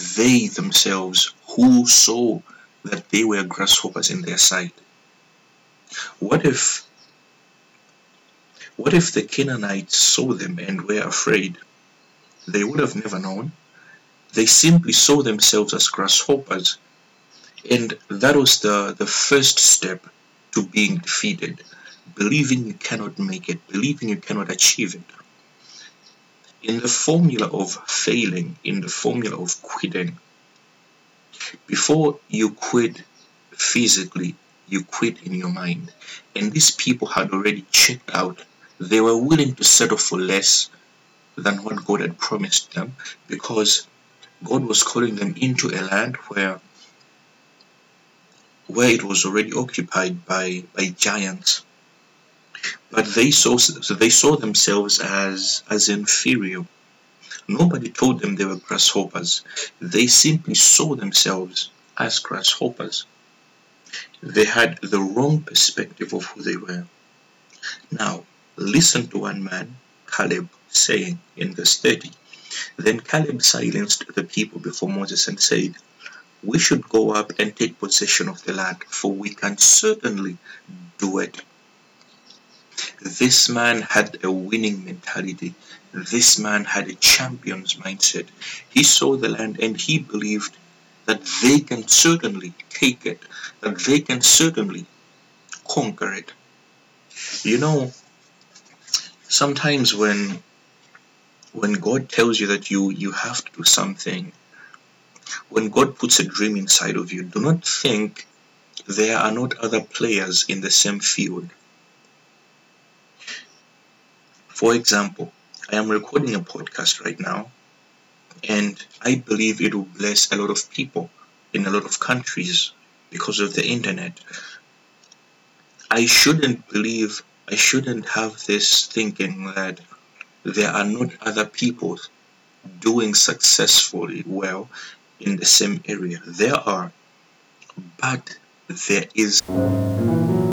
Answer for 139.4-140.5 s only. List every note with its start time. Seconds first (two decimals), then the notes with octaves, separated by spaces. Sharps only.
139.48 F#2
139.55 G#2
139.65 G#2
139.97 A#2
140.08 E3
140.18 E3
140.29 F#3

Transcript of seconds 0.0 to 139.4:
they themselves who saw that they were grasshoppers in their sight. What if what if the Canaanites saw them and were afraid? They would have never known. They simply saw themselves as grasshoppers. And that was the, the first step to being defeated. Believing you cannot make it, believing you cannot achieve it. In the formula of failing, in the formula of quitting, before you quit physically, you quit in your mind. And these people had already checked out. They were willing to settle for less than what God had promised them because God was calling them into a land where where it was already occupied by, by giants. But they saw so they saw themselves as as inferior. Nobody told them they were grasshoppers. They simply saw themselves as grasshoppers. They had the wrong perspective of who they were. Now, listen to one man, Caleb, saying in verse 30 Then Caleb silenced the people before Moses and said, We should go up and take possession of the land, for we can certainly do it. This man had a winning mentality. This man had a champion's mindset. He saw the land and he believed that they can certainly take it, that they can certainly conquer it. You know, sometimes when when God tells you that you you have to do something, when God puts a dream inside of you, do not think there are not other players in the same field. For example, I am recording a podcast right now, and I believe it will bless a lot of people in a lot of countries because of the internet. I shouldn't believe, I shouldn't have this thinking that there are not other people doing successfully well in the same area. There are, but there is